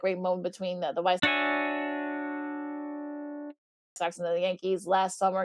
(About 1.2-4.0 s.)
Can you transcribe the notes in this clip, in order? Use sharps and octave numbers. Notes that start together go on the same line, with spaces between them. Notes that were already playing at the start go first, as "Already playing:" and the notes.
D4 F#4 C#5 E5 G#5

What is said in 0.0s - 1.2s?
great moment between the, the White